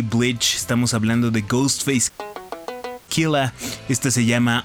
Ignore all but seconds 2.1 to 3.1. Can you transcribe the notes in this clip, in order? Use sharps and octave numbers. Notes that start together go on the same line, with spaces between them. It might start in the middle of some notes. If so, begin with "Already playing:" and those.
G#3
F#3
E3
B3
B3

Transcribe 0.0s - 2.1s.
Blige. Estamos hablando de Ghostface